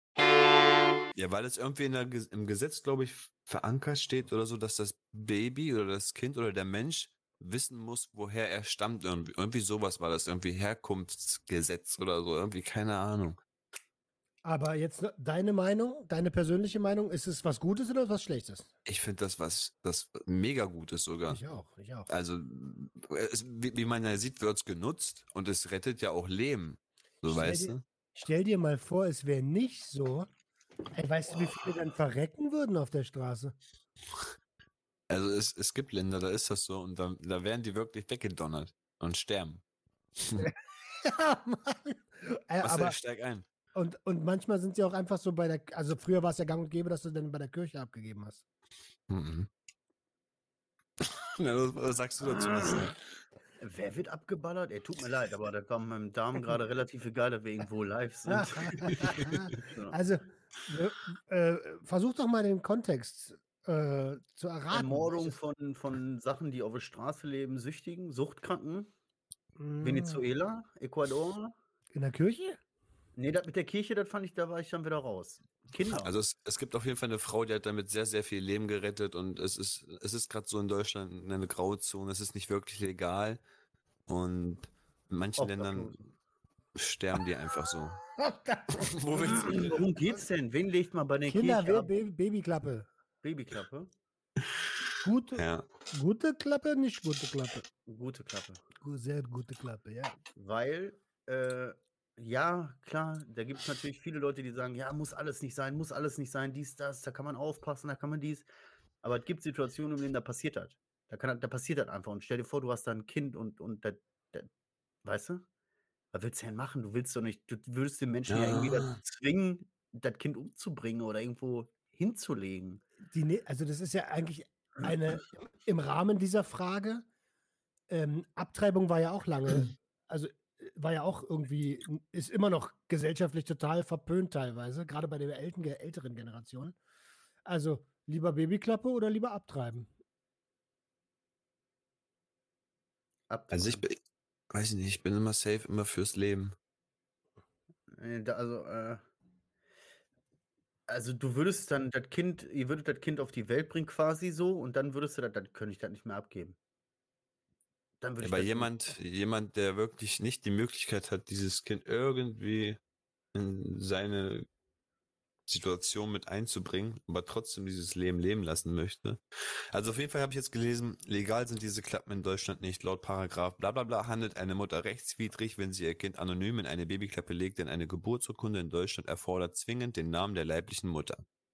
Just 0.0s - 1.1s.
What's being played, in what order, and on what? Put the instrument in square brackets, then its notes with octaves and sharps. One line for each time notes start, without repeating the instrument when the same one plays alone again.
[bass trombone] D3 [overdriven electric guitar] F4 [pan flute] F#4 [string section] A4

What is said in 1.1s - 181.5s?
Ja, weil es irgendwie der, im Gesetz, glaube ich, verankert steht oder so, dass das Baby oder das Kind oder der Mensch wissen muss, woher er stammt. Irgendwie, irgendwie sowas war das, irgendwie Herkunftsgesetz oder so, irgendwie keine Ahnung. Aber jetzt deine Meinung, deine persönliche Meinung, ist es was Gutes oder was Schlechtes? Ich finde das was, das mega gut ist sogar. Ich auch, ich auch. Also, es, wie, wie man ja sieht, wird's genutzt und es rettet ja auch Leben. So Stell weißt dir- du? Stell dir mal vor, es wäre nicht so. Ey, weißt du, wie viele dann verrecken würden auf der Straße? Also es, es gibt Länder, da ist das so und da, da werden die wirklich weggedonnert und sterben. ja, Mann. Äh, aber, ich steig ein. Und, und manchmal sind sie auch einfach so bei der, also früher war es ja gang und gäbe, dass du dann bei der Kirche abgegeben hast. Mhm. Na, was, sagst du dazu? Marcel? Wer wird abgeballert? Ey, tut mir leid, aber da kommen meinem Darm gerade relativ egal, dass wir irgendwo live sind. Ja. also, äh, äh, versuch doch mal den Kontext äh, zu erraten. Ermordung von, von Sachen, die auf der Straße leben, Süchtigen, Suchtkranken, Mm, Venezuela, Ecuador. In der Kirche? Nee, das mit der Kirche, das fand ich, da war ich dann wieder raus. Kinder. Also es, es gibt auf jeden Fall eine Frau, die hat damit sehr, sehr viel Leben gerettet und es ist, es ist gerade so in Deutschland eine Grauzone, es ist nicht wirklich legal und in manchen Ländern Obdachlosen. sterben die einfach so. Wo willst du hin? Worum geht's denn? Wen legt man bei der Kinder, Kirche ab? Baby, Babyklappe. Babyklappe? Gute, Ja, gute Klappe, nicht gute Klappe. Gute Klappe. Sehr gute Klappe, ja. Weil, äh, ja, klar, da gibt es natürlich viele Leute, die sagen, ja, muss alles nicht sein, muss alles nicht sein, dies, das, da kann man aufpassen, da kann man dies. Aber es gibt Situationen, in denen da passiert das. Da, kann, da passiert das einfach. Und stell dir vor, du hast da ein Kind und, und da, da, weißt du? Was willst du denn machen? Du willst doch nicht, du würdest den Menschen ja, Ja. irgendwie dazu zwingen, das Kind umzubringen oder irgendwo hinzulegen. Die, ne- also das ist ja eigentlich eine, im Rahmen dieser Frage, ähm, Abtreibung war ja auch lange, also war ja auch irgendwie, ist immer noch gesellschaftlich total verpönt teilweise, gerade bei der älten, älteren Generation. Also lieber Babyklappe oder lieber abtreiben? also ich bin, weiß ich nicht, ich bin immer safe, immer fürs Leben. Also, äh, also du würdest dann das Kind, ihr würdet das Kind auf die Welt bringen quasi so und dann würdest du das, dann könnte ich das nicht mehr abgeben. Dann würde ich Aber das- jemand, jemand, der wirklich nicht die Möglichkeit hat, dieses Kind irgendwie in seine Situation mit einzubringen, aber trotzdem dieses Leben leben lassen möchte. Also auf jeden Fall habe ich jetzt gelesen, legal sind diese Klappen in Deutschland nicht. Laut Paragraph bla bla bla handelt eine Mutter rechtswidrig, wenn sie ihr Kind anonym in eine Babyklappe legt, denn eine Geburtsurkunde in Deutschland erfordert zwingend den Namen der leiblichen Mutter.